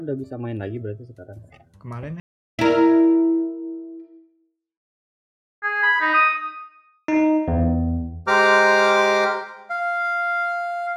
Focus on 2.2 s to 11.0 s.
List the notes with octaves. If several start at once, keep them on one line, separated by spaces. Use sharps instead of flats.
E4 A#4
G#4
B5
D#4
D#6
D#4
E2
G#3 G4 C5 A#5 D6 F6
F5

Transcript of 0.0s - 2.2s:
udah bisa main lagi berarti sekarang. Kemarin